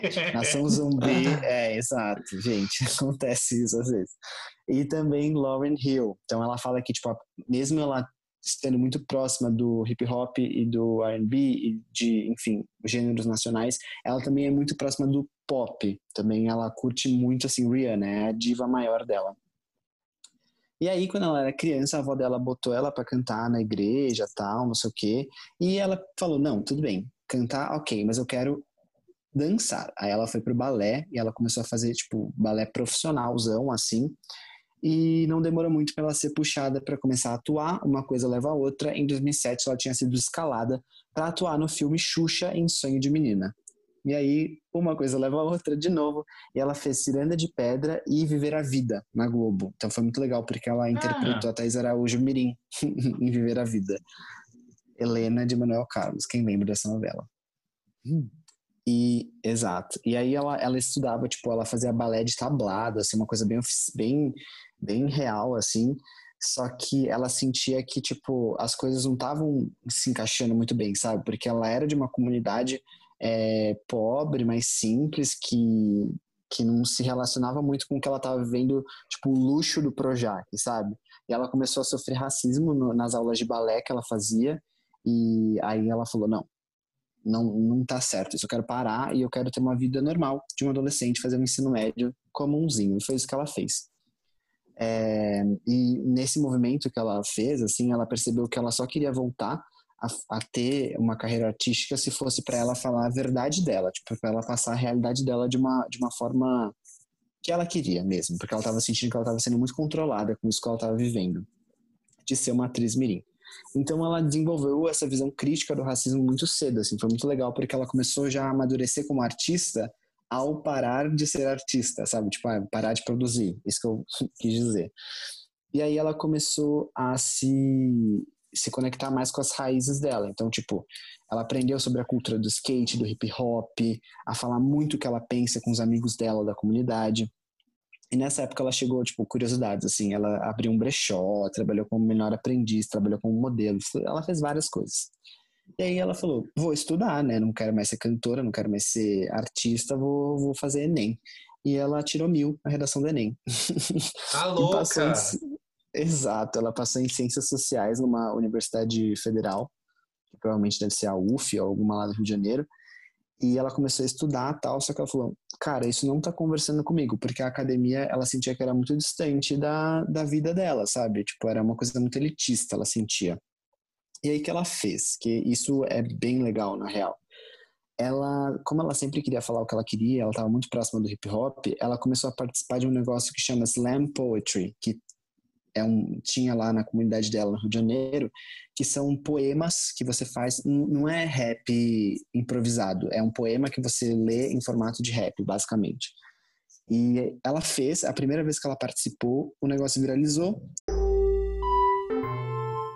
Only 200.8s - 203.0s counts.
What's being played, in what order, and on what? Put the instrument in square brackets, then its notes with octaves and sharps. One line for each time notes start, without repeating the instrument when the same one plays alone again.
[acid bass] A1 [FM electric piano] G4
[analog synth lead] B5
[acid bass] C4 [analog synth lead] A4
[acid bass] B2 [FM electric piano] C6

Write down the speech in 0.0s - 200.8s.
Nação Zumbi, é, exato, gente, acontece isso às vezes. E também Lauren Hill. Então ela fala que, tipo, mesmo ela estando muito próxima do hip hop e do R&B e de, enfim, gêneros nacionais, ela também é muito próxima do pop. Também ela curte muito assim Rihanna, é a diva maior dela. E aí, quando ela era criança, a avó dela botou ela para cantar na igreja, tal, não sei o quê. E ela falou: "Não, tudo bem. Cantar, OK, mas eu quero dançar". Aí ela foi pro balé e ela começou a fazer tipo balé profissionalzão assim e não demorou muito para ela ser puxada para começar a atuar, uma coisa leva a outra. Em 2007, ela tinha sido escalada para atuar no filme Xuxa em Sonho de Menina. E aí, uma coisa leva a outra de novo, e ela fez Ciranda de Pedra e Viver a Vida na Globo. Então foi muito legal, porque ela interpretou ah. a Thais Araújo Mirim em Viver a Vida. Helena de Manuel Carlos, quem lembra dessa novela? Hum. E, exato. E aí ela, ela estudava, tipo, ela fazia balé de tablado, assim, uma coisa bem, bem bem real, assim. Só que ela sentia que, tipo, as coisas não estavam se encaixando muito bem, sabe? Porque ela era de uma comunidade é, pobre, mais simples, que, que não se relacionava muito com o que ela estava vivendo, tipo, o luxo do Projac, sabe? E ela começou a sofrer racismo no, nas aulas de balé que ela fazia, e aí ela falou: não, não, não tá certo, isso eu quero parar e eu quero ter uma vida normal de um adolescente, fazer um ensino médio comumzinho. E foi isso que ela fez. É, e nesse movimento que ela fez, assim, ela percebeu que ela só queria voltar a, a ter uma carreira artística se fosse para ela falar a verdade dela, tipo, para ela passar a realidade dela de uma, de uma forma que ela queria mesmo, porque ela estava sentindo que ela estava sendo muito controlada com isso que ela estava vivendo, de ser uma atriz mirim. Então ela desenvolveu essa visão crítica do racismo muito cedo, assim, foi muito legal porque ela começou já a amadurecer como artista ao parar de ser artista, sabe? Tipo, ah, parar de produzir. Isso que eu quis dizer. E aí ela começou a se se conectar mais com as raízes dela. Então, tipo, ela aprendeu sobre a cultura do skate, do hip hop, a falar muito o que ela pensa com os amigos dela da comunidade. E nessa época ela chegou, tipo, curiosidades, assim, ela abriu um brechó, trabalhou como menor aprendiz, trabalhou como modelo, ela fez várias coisas. E aí ela falou, vou estudar, né, não quero mais ser cantora, não quero mais ser artista, vou, vou fazer Enem. E ela tirou mil na redação do Enem. Tá louca! Exato, ela passou em Ciências Sociais numa universidade federal, que provavelmente deve ser a UF ou alguma lá do Rio de Janeiro, e ela começou a estudar tal, só que ela falou, cara, isso não tá conversando comigo, porque a academia, ela sentia que era muito distante da, da vida dela, sabe? Tipo, era uma coisa muito elitista, ela sentia. E aí que ela fez, que isso é bem legal, na real. Ela, como ela sempre queria falar o que ela queria, ela estava muito próxima do hip hop, ela começou a participar de um negócio que chama Slam Poetry, que é um, tinha lá na comunidade dela no Rio de Janeiro, que são poemas que você faz, não é rap improvisado, é um poema que você lê em formato de rap, basicamente. E ela fez, a primeira vez que ela participou, o negócio viralizou,